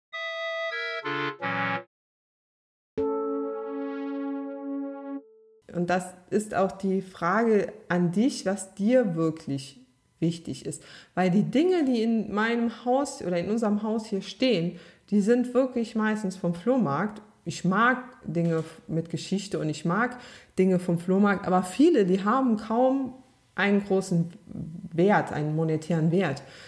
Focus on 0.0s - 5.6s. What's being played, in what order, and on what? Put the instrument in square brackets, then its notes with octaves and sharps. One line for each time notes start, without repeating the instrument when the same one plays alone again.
[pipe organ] E5 D#6
A#4 E5 E6 G#6
C#3 D4 F4 A4
A#2 E3 F#3 C#4
[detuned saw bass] C#4 [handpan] A4